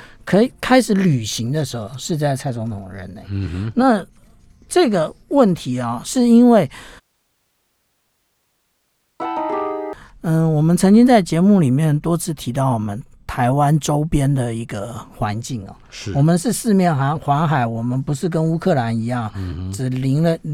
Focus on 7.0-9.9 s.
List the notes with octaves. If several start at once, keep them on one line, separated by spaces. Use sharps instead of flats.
E4 F#5 G5 A5
D#4
G4 G#4